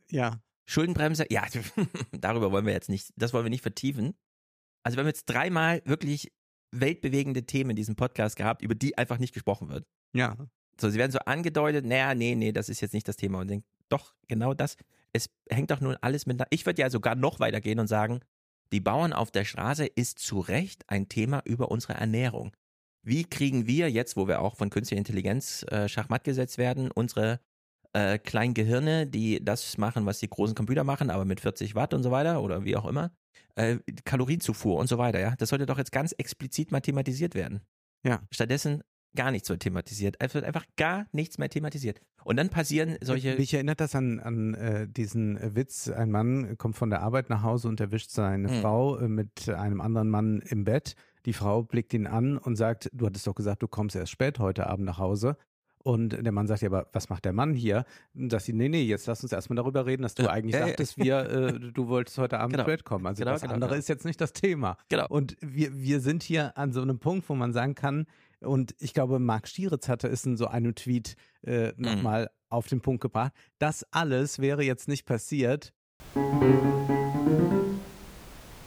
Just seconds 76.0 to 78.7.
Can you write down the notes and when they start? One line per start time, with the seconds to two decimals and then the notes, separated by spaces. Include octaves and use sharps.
76.16 C#3
76.33 D3
76.41 C3
76.48 C#3
76.64 C#3
76.89 C#3
77.14 D3
77.26 D#3
77.39 F3
77.51 G3